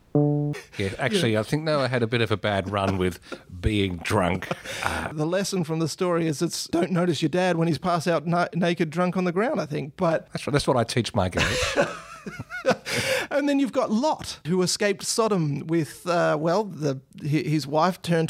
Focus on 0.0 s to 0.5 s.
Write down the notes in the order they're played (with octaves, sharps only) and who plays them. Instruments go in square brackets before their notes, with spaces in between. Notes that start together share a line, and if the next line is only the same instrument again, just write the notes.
[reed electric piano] D3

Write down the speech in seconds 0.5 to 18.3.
Yeah, actually, I think Noah had a bit of a bad run with being drunk. Uh, the lesson from the story is it's don't notice your dad when he's passed out na- naked drunk on the ground, I think. But that's, that's what I teach my girls. and then you've got Lot, who escaped Sodom with, uh, well, the, his wife turned